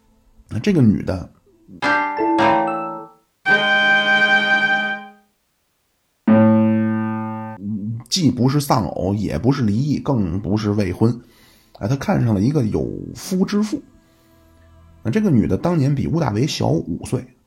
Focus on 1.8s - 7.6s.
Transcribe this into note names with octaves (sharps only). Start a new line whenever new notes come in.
G3 D4 G4 G#5 G6 C7
E4 A4 A5
E3 A3 A#3 C#5 G5 A#5
E6
G#3 G5
A2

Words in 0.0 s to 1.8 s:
那这个女的